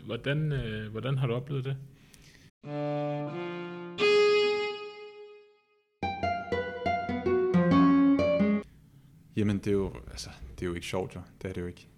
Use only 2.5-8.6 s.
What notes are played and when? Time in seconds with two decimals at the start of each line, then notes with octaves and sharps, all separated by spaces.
2.65 D3
3.31 F3
3.99 G#4
6.03 G5
6.23 F5
6.52 B4
6.86 F5
7.09 B3
7.26 F#4
7.54 F3
7.71 C#4
8.19 D5
8.39 G#3